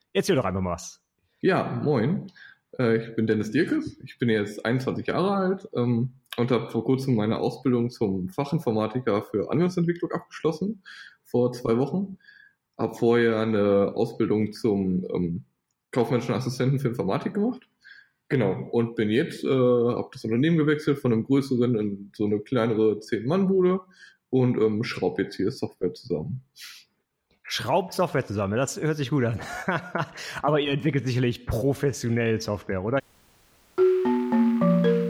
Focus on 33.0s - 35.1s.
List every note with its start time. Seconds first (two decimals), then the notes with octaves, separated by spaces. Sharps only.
33.78 F#4
34.05 B3
34.32 A#3
34.61 F3
34.84 A#4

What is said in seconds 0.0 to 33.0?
Erzähl doch einfach mal was. Ja, moin. Äh, ich bin Dennis Dirkes. Ich bin jetzt 21 Jahre alt ähm, und habe vor kurzem meine Ausbildung zum Fachinformatiker für Anwendungsentwicklung abgeschlossen, vor zwei Wochen. Habe vorher eine Ausbildung zum ähm, kaufmännischen Assistenten für Informatik gemacht. Genau, und bin jetzt, äh, habe das Unternehmen gewechselt von einem größeren in so eine kleinere Zehn-Mann-Bude und ähm, schraube jetzt hier Software zusammen. Schraubt Software zusammen, das hört sich gut an. Aber ihr entwickelt sicherlich professionell Software, oder?